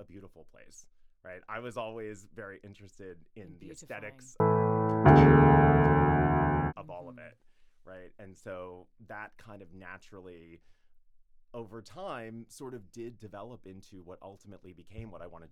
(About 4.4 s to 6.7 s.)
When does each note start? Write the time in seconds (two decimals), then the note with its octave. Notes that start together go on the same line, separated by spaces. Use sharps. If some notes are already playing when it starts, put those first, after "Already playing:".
Already playing: A2 E3 A3 E4 B4
5.04 E1 D2 D3 G#3